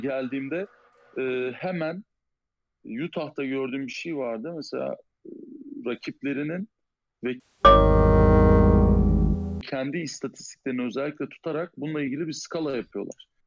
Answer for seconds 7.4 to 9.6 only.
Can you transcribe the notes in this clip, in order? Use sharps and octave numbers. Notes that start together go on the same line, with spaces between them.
G#1 E2 D#3 G3 C#5 D6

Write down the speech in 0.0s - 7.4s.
geldiğimde e, hemen Utah'ta gördüğüm bir şey vardı. Mesela e, rakiplerinin ve